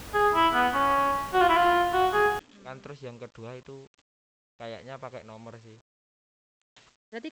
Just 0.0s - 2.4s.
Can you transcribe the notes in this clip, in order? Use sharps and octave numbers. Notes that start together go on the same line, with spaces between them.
G#4
E4
B3
C#4
F#4
F4
E4
F4
F#4
G#4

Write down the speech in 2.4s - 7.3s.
Kan terus yang kedua itu kayaknya pakai nomor sih. Berarti